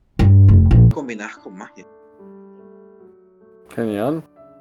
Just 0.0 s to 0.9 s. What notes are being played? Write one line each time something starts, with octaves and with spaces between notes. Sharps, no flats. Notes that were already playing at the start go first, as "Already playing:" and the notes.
G2
F1
A#1